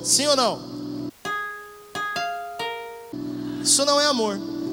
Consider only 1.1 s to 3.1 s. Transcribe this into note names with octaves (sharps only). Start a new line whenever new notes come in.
G#4
G#4
F5
A#4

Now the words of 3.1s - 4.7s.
Isso não é amor.